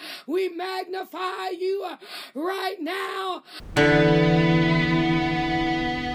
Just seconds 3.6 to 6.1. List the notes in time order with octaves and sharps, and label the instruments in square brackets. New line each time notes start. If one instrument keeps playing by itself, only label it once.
[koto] D3 [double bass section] E3 [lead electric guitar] B3 [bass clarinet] E4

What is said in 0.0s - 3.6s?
we magnify you right now.